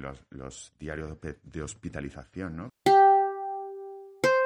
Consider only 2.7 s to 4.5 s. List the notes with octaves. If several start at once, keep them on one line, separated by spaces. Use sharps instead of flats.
G4
C5